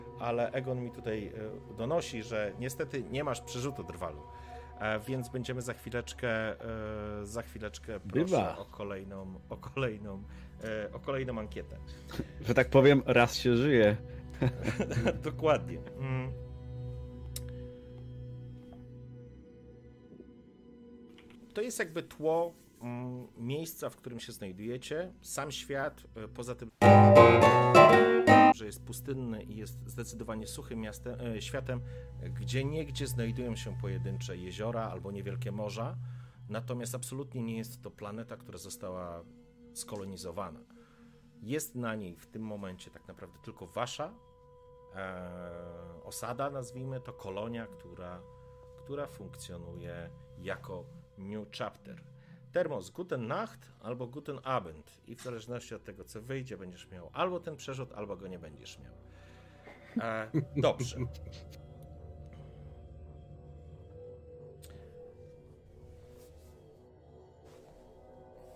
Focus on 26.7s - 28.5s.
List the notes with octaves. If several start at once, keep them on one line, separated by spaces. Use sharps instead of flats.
G#2 B2 G3
F#2 A#2 F3
B2 D#3 C#5 A5
D2 D#3 E4 C5 D5 E5
A#3 F#4
B3 C4 D#4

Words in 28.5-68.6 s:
że jest pustynny i jest zdecydowanie suchym miastem, e, światem, gdzie niegdzie znajdują się pojedyncze jeziora albo niewielkie morza, natomiast absolutnie nie jest to planeta, która została skolonizowana. Jest na niej w tym momencie tak naprawdę tylko wasza e, osada, nazwijmy to, kolonia, która, która funkcjonuje jako New Chapter. Termos Guten Nacht albo Guten Abend i w zależności od tego, co wyjdzie, będziesz miał albo ten przerzut, albo go nie będziesz miał. E, dobrze.